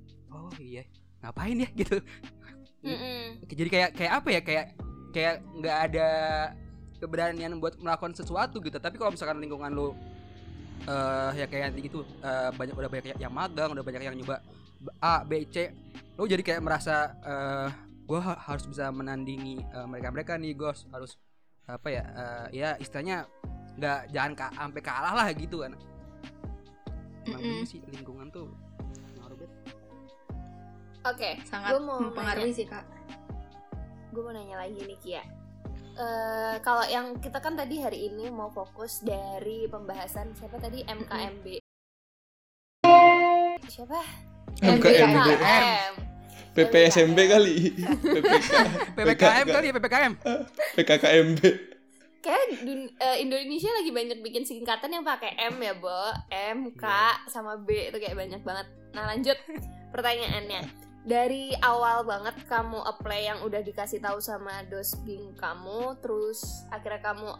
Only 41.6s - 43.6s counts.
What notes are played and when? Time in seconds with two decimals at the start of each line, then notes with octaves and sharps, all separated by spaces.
42.84 F4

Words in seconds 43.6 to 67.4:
siapa? MKMB. MKM. PPSMB kali. PPK. ppkm kali ya ppkm PKKMB. Kayak dun- eh, Indonesia lagi banyak bikin singkatan yang pakai M ya, Bo. M, K, sama B itu kayak banyak banget. Nah, lanjut pertanyaannya. Dari awal banget kamu apply yang udah dikasih tahu sama dosbing kamu, terus akhirnya kamu